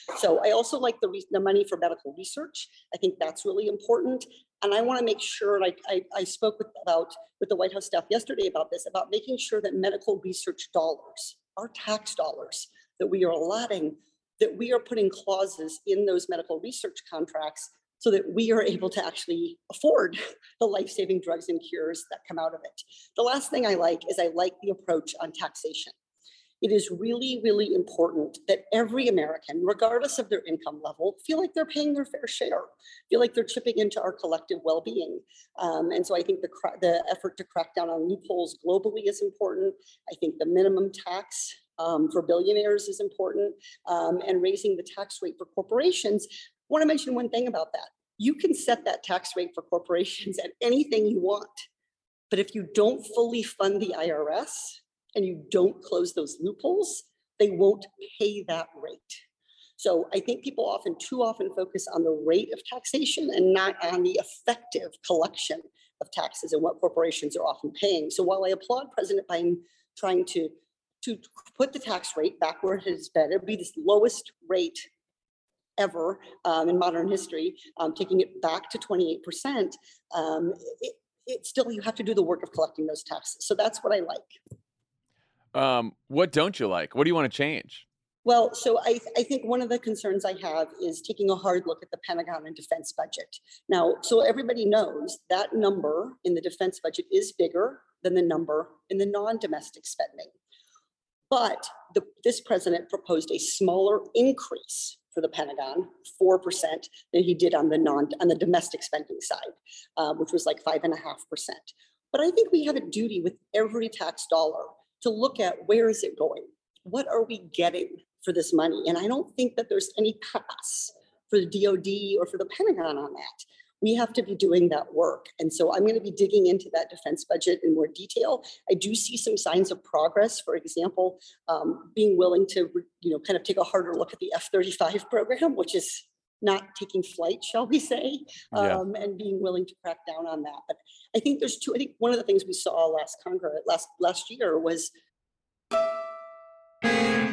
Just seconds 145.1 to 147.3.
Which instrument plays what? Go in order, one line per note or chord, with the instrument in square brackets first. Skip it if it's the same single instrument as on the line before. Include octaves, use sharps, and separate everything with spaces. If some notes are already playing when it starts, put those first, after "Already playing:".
[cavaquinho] E5 D6
[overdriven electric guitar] A3 C4 [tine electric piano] A#3 [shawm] G#4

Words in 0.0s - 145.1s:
So I also like the, re- the money for medical research. I think that's really important. And I want to make sure, like I, I spoke with about with the White House staff yesterday about this, about making sure that medical research dollars, our tax dollars that we are allotting, that we are putting clauses in those medical research contracts so that we are able to actually afford the life-saving drugs and cures that come out of it. The last thing I like is I like the approach on taxation. It is really, really important that every American, regardless of their income level, feel like they're paying their fair share, feel like they're chipping into our collective well-being. Um, and so I think the the effort to crack down on loopholes globally is important. I think the minimum tax um, for billionaires is important, um, and raising the tax rate for corporations. I want to mention one thing about that. You can set that tax rate for corporations at anything you want, but if you don't fully fund the IRS and you don't close those loopholes, they won't pay that rate. So I think people often, too often, focus on the rate of taxation and not on the effective collection of taxes and what corporations are often paying. So while I applaud President Biden trying to to put the tax rate back where it has been, it'd be the lowest rate ever um, in modern history, um, taking it back to 28%, um, it, it still, you have to do the work of collecting those taxes. So that's what I like. Um, what don't you like? What do you want to change? Well, so I, I think one of the concerns I have is taking a hard look at the Pentagon and defense budget. Now, so everybody knows that number in the defense budget is bigger than the number in the non domestic spending. But the, this president proposed a smaller increase for the Pentagon, 4%, than he did on the non on the domestic spending side, uh, which was like 5.5%. But I think we have a duty with every tax dollar to look at where is it going? What are we getting for this money? And I don't think that there's any pass for the DoD or for the Pentagon on that. we have to be doing that work. And so I'm going to be digging into that defense budget in more detail. I do see some signs of progress. For example, um, being willing to, you know, kind of take a harder look at the F-35 program, which is not taking flight, shall we say, um, yeah. and being willing to crack down on that. But I think there's two. I think one of the things we saw last Congress last last year was